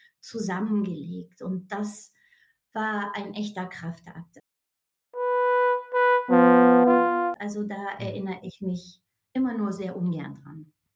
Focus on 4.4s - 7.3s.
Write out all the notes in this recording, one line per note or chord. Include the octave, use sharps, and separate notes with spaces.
B4
B4
F3 B3
F4